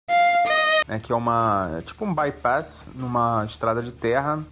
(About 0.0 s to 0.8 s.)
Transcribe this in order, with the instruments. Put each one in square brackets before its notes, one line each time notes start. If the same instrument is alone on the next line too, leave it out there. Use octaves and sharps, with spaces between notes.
[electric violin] F5
D#5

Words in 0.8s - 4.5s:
né? Que é uma tipo um bypass numa estrada de terra.